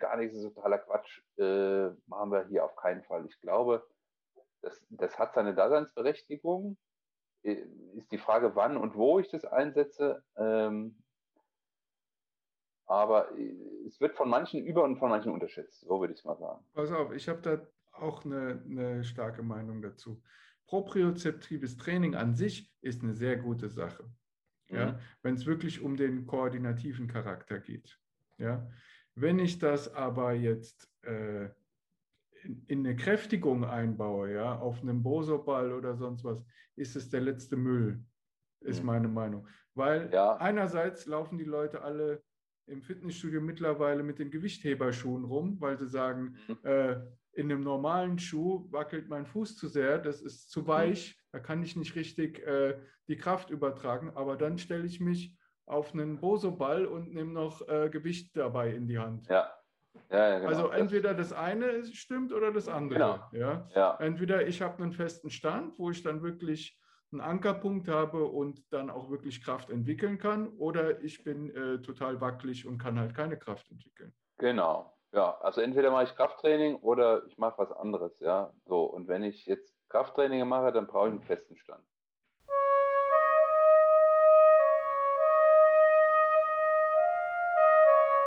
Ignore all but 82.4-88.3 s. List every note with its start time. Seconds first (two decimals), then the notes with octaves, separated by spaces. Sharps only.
82.51 C#5
83.11 D#5
83.40 D#5
84.00 D#5
84.59 C#5
85.18 D#5
86.37 D#5
86.96 F5
87.56 D#5
87.86 C#5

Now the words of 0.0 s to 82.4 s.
gar nichts, das ist totaler Quatsch, äh, machen wir hier auf keinen Fall. Ich glaube, das, das hat seine Daseinsberechtigung. Ist die Frage, wann und wo ich das einsetze. Ähm, aber es wird von manchen über und von manchen unterschätzt. So würde ich es mal sagen. Pass auf, ich habe da auch eine, eine starke Meinung dazu. Propriozeptives Training an sich ist eine sehr gute Sache. Ja, mhm. wenn es wirklich um den koordinativen Charakter geht. Ja, wenn ich das aber jetzt äh, in, in eine Kräftigung einbaue, ja, auf einem Bosoball oder sonst was, ist es der letzte Müll, ist mhm. meine Meinung. Weil ja. einerseits laufen die Leute alle im Fitnessstudio mittlerweile mit den Gewichtheberschuhen rum, weil sie sagen, mhm. äh, in einem normalen Schuh wackelt mein Fuß zu sehr, das ist zu weich, mhm. da kann ich nicht richtig äh, die Kraft übertragen, aber dann stelle ich mich auf einen Boso-Ball und nehme noch äh, Gewicht dabei in die Hand. Ja. Ja, ja, genau. Also entweder das eine stimmt oder das andere. Genau. Ja? Entweder ich habe einen festen Stand, wo ich dann wirklich einen Ankerpunkt habe und dann auch wirklich Kraft entwickeln kann, oder ich bin äh, total wackelig und kann halt keine Kraft entwickeln. Genau. Ja, also entweder mache ich Krafttraining oder ich mache was anderes, ja. So, und wenn ich jetzt Krafttraining mache, dann brauche ich einen festen Stand.